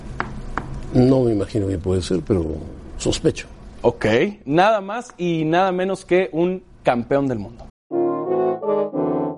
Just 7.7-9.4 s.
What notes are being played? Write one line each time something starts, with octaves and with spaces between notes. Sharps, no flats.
A#2 D#3 C#4 F4
A2 E3 A3 C4 F#4
D#3 G#3 G#4 A4 D5
F#2 D3 E3 F#3 C4 D4